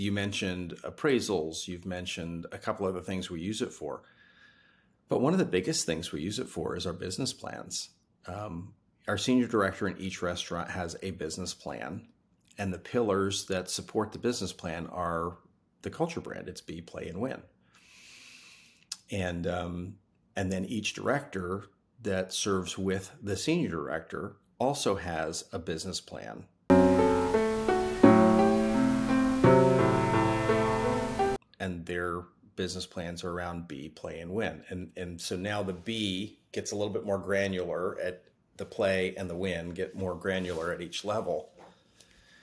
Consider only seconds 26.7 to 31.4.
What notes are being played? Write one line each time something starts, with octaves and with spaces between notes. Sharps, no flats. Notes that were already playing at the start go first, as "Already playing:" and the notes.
Already playing: F#2 C4
A4
A3
F#4
A2 F#3
G4
C3
C4
C3 F#3
A2
A2
A3
B3
G4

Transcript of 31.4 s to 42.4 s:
and their business plans are around B, play, and win. And and so now the B gets a little bit more granular at the play and the win get more granular at each level.